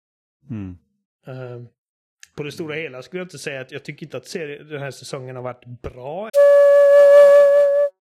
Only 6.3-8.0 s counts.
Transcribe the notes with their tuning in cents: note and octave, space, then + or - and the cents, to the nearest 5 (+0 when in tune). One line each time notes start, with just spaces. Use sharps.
C#5 +45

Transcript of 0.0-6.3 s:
Mm. Uh, på det stora hela skulle jag inte säga att jag tycker inte att serien, den här säsongen har varit bra.